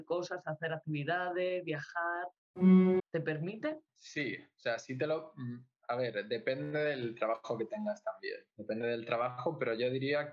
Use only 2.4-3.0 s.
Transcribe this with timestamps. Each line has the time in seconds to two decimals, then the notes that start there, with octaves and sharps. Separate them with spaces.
2.59 F#3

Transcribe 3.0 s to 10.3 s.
¿Te permite? Sí, o sea, sí te lo... Mm, a ver, depende del trabajo que tengas también, depende del trabajo, pero yo diría